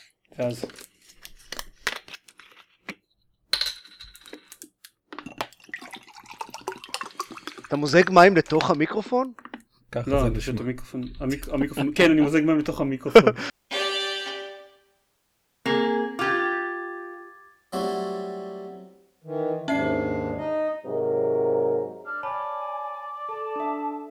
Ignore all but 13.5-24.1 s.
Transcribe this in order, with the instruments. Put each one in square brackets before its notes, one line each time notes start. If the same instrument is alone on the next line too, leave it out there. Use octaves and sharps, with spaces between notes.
[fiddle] G4 D5
[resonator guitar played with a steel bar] A#3 G#4 [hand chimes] C4
[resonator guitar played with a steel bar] F4 G4 [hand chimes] D6 G#6 A6
[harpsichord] F#3 G3 A3 C4 E4 F#4
[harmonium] D#3 E3
[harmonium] D#2 G#2 D4 [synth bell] C#4 E5 C7
[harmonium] D#4 D#5
[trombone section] G#2 C3 F#3 A#4
[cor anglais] D4 [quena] F6
[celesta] C#5 A5 B5 [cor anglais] D5 [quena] G#5
[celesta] A4 [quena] A5
[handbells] D4 E5